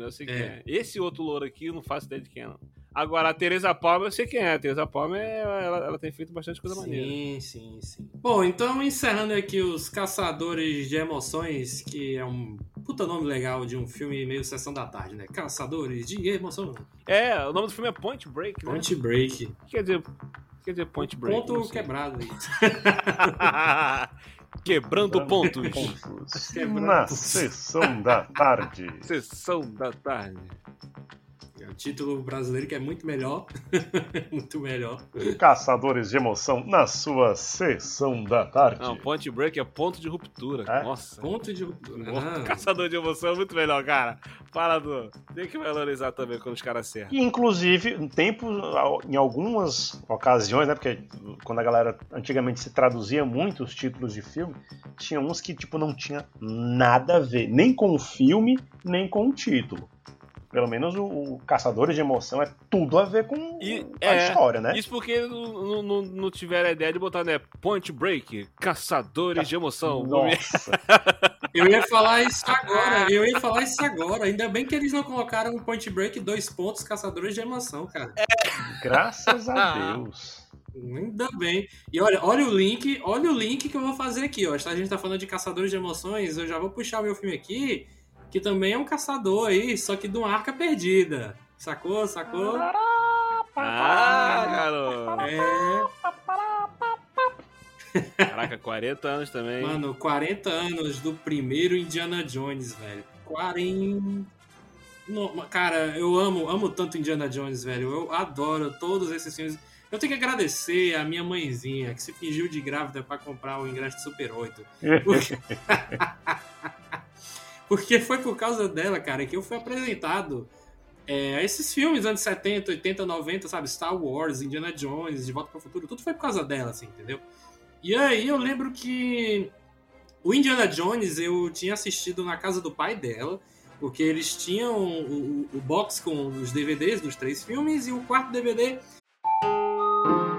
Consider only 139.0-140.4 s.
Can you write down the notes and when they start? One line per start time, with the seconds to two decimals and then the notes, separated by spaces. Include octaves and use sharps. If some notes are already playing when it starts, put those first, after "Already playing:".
139.24 G5 A5
139.42 G#3
139.77 D#6
140.05 D#3 F3 C6